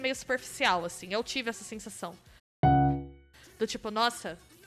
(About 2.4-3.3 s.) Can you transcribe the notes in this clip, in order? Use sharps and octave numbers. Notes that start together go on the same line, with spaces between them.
C#2 F#5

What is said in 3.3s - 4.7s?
Do tipo, nossa,